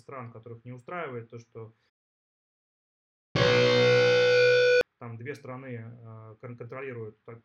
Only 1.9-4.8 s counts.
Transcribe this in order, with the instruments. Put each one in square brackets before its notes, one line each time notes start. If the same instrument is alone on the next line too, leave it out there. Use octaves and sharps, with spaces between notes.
[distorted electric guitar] B4 C#5